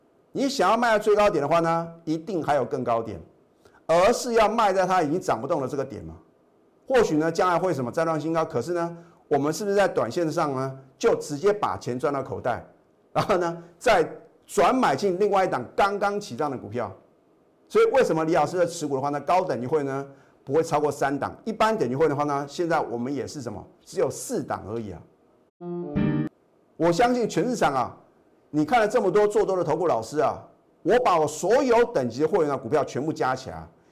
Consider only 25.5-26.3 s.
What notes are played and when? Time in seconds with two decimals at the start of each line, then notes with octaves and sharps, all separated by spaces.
25.61 F3
25.83 D3
25.95 D3 D#3 G3 A#3 D4